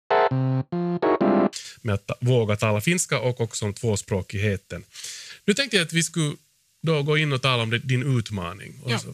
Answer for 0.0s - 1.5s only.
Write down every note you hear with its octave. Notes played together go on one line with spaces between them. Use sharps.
G#4 A#4 C5 E5 F#5 A5
C3
F3
D#4 E4 F#4 G#4 A#4 C#5
G3 G#3 C4 D4 E4 F4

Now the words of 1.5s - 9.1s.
med att våga tala finska och också om tvåspråkigheten. Nu tänkte jag att vi skulle då gå in och tala om det, din utmaning och Ja.